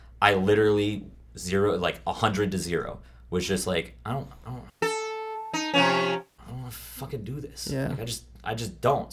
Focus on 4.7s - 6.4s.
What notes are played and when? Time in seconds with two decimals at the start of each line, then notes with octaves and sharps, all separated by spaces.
4.82 A4
5.54 D#4
5.74 C3 F3 C#4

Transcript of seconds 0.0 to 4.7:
I literally zero like a hundred to zero was just like I don't I don't,